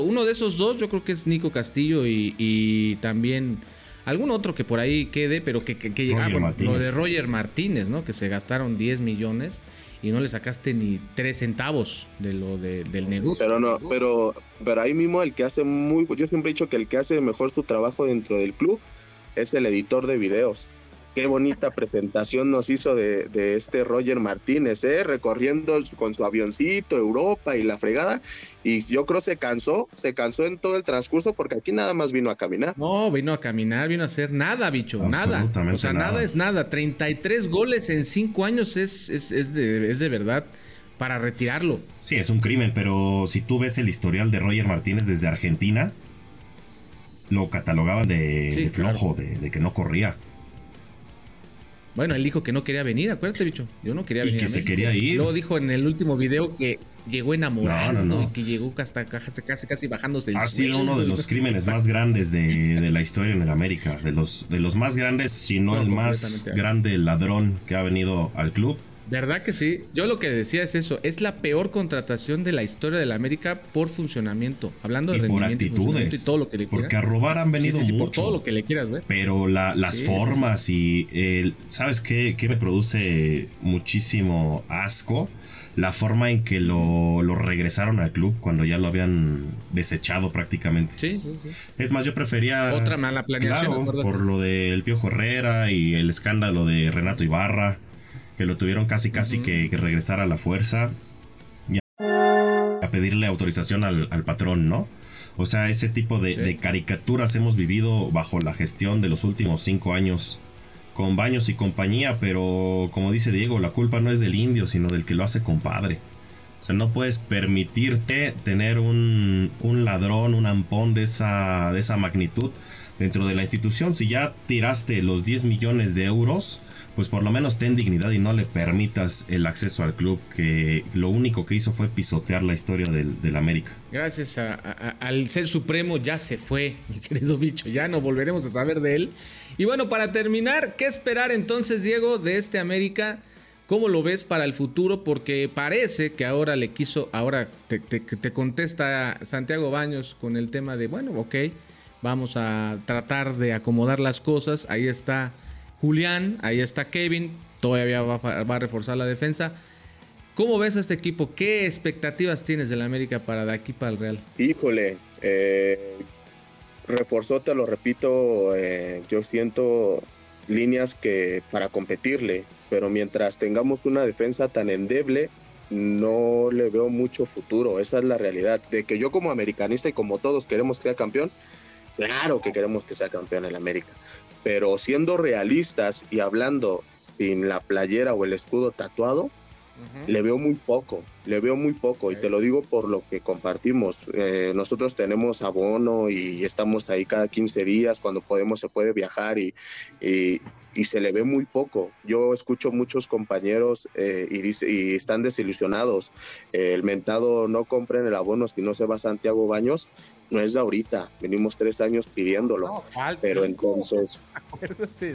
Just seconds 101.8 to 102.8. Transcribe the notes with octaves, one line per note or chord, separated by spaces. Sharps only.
G#3 F#4 F5 A6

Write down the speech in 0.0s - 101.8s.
Uno de esos dos yo creo que es Nico Castillo y, también algún otro que por ahí quede, pero que, que, lo de Roger Martínez, ¿no? Que se gastaron 10 millones y no le sacaste ni tres centavos de lo del negocio. Pero no, pero, pero ahí mismo el que hace muy, yo siempre he dicho que el que hace mejor su trabajo dentro del club es el editor de videos qué bonita presentación nos hizo de, este Roger Martínez, ¿eh? recorriendo con su avioncito Europa y la fregada. Y yo creo se cansó, se cansó en todo el transcurso porque aquí nada más vino a caminar. No, vino a caminar, vino a hacer nada, bicho, nada. O sea, nada. es nada. 33 goles en 5 años es, es, de, es de verdad para retirarlo. Sí, es un crimen, pero si tú ves el historial de Roger Martínez desde Argentina, lo catalogaban de, flojo, de que no corría. Bueno, él dijo que no quería venir, acuérdate, bicho. Yo no quería venir. Y que se quería ir. Luego dijo en el último video que llegó enamorado no, no, no. y que llegó hasta casi casi bajándose el Ha sido uno de los crímenes más grandes de, la historia en el América. De los, de los más grandes, si no, el más grande ladrón que ha venido al club. ¿Verdad que sí? Yo lo que decía es eso, es la peor contratación de la historia de la América por funcionamiento, hablando de y por actitudes, y todo lo que le Porque a robar han venido mucho. Por todo lo que le quieras, güey. Pero las formas y el, ¿sabes qué, qué me produce muchísimo asco? La forma en que lo, lo, regresaron al club cuando ya lo habían desechado prácticamente. Sí, sí, sí. Es más, yo prefería. Otra mala planeación. por lo del Piojo Herrera y el escándalo de Renato Ibarra que lo tuvieron casi casi que, regresar a la fuerza y